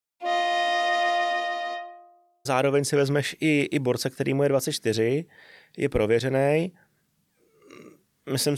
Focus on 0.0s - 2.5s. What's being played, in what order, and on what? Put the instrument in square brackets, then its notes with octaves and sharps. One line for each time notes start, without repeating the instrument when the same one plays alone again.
[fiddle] F4 D#5